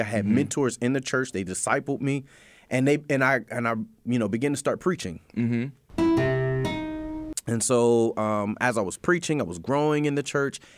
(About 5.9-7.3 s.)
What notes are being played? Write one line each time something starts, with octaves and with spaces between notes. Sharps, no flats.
E4
C3
D#4